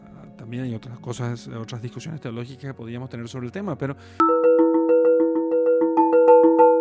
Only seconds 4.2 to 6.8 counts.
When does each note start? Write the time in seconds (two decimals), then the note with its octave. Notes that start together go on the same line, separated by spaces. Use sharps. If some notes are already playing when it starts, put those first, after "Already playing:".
Already playing: E4 E6
4.29 B4
4.44 B4
4.59 E4
4.74 E4
4.89 B4
5.05 B4
5.20 E4
5.35 E4
5.51 B4
5.66 B4
5.81 E4
5.97 E4 A5
6.13 B4
6.28 B4 A5
6.43 E4
6.59 B4 A5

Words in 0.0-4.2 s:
también hay otras cosas, otras discusiones teológicas que podríamos tener sobre el tema, pero